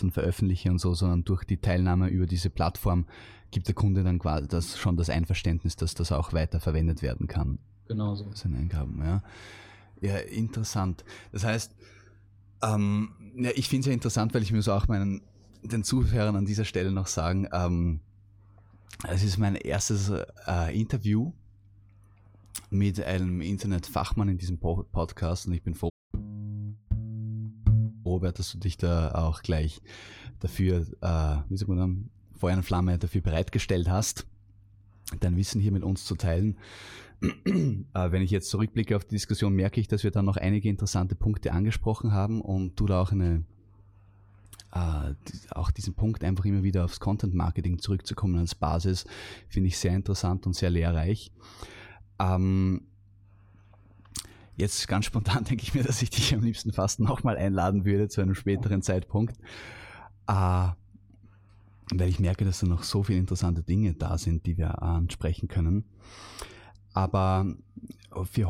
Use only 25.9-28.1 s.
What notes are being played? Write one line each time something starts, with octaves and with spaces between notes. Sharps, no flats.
G#2
A2
A2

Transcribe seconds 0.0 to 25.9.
dann veröffentliche und so, sondern durch die Teilnahme über diese Plattform gibt der Kunde dann quasi das schon das Einverständnis, dass das auch weiter verwendet werden kann. Genau so. Seine Eingaben, ja. Ja, interessant. Das heißt, ähm, ja, ich finde es ja interessant, weil ich muss auch meinen den Zuhörern an dieser Stelle noch sagen, ähm, es ist mein erstes äh, Interview mit einem Internetfachmann in diesem Podcast und ich bin froh,